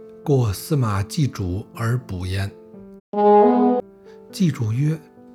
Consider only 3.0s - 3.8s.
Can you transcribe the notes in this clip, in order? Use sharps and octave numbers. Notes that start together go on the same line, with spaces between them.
G#3
B3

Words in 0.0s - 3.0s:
过司马祭主而卜焉。”